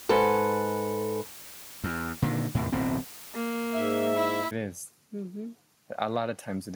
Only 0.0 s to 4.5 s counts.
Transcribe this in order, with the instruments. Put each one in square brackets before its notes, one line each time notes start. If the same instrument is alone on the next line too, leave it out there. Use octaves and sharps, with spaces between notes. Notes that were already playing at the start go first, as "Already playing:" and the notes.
[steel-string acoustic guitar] G#2 A4 B4 G#5
[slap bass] E2
A#2 D3 D#3
D#2 A2 C3
D1 A1 B2 C4
[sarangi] A#3
[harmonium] G#2 E5
[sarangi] E4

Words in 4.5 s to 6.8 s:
it is. Mm-hmm. A lot of times it